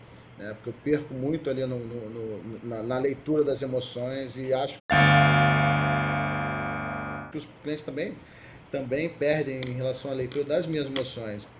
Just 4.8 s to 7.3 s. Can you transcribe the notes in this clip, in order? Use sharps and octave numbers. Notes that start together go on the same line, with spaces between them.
G1 D2 F5 A6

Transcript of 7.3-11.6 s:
que os clientes também, também perdem em relação à leitura das minhas emoções.